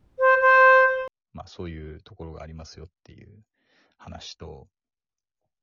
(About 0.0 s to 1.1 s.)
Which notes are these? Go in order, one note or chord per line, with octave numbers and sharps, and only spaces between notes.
C5
C5